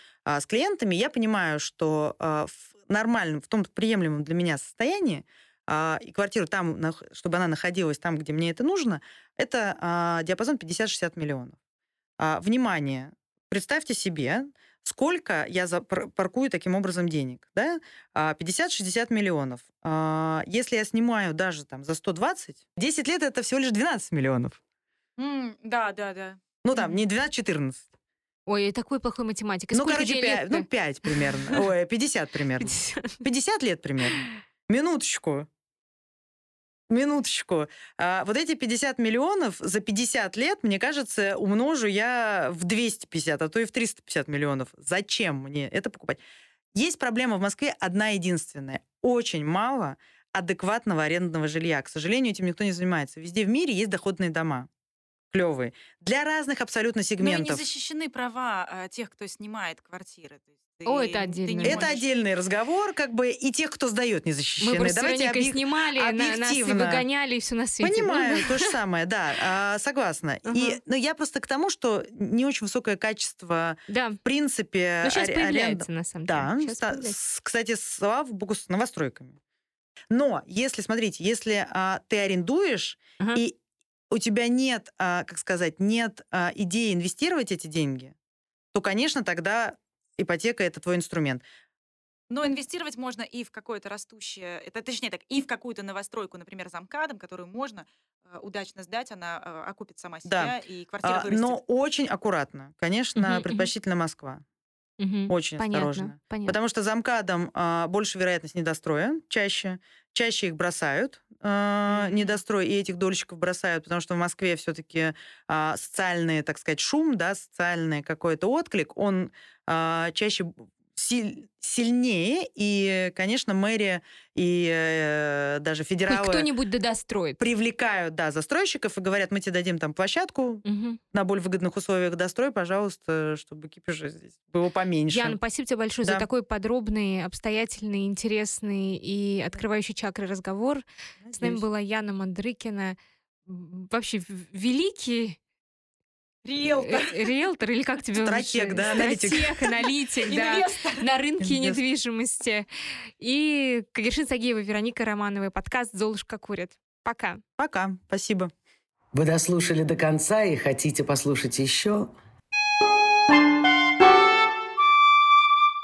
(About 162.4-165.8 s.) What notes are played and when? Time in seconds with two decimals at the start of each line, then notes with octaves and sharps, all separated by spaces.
162.52 G#5
162.81 G#4
163.29 D4 A5 C6
163.64 F5 F#5 C6
164.00 F#4 G4 A4 A5 C#6
164.78 D6